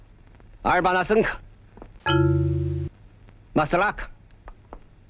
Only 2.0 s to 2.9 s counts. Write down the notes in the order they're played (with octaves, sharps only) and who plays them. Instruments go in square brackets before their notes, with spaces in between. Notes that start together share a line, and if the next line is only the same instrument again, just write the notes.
[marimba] F2 C#3 E4 F4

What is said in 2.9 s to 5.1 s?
马斯拉克，